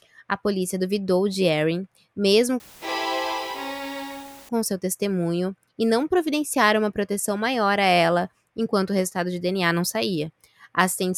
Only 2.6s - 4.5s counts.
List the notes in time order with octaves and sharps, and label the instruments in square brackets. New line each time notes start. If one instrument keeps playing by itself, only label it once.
[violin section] E4 G4 A4 C5 G#5 B5
C#4 A#5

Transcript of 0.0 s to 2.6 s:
A polícia duvidou de Erin, mesmo